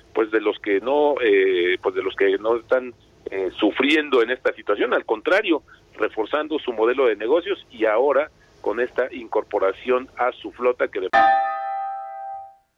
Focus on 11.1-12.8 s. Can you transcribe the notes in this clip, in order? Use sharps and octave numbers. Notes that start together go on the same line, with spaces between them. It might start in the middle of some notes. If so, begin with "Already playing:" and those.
E5 G5 D#6 A6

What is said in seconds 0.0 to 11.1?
pues de los que no eh, pues de los que no están eh, sufriendo en esta situación, al contrario, reforzando su modelo de negocios y ahora con esta incorporación a su flota que de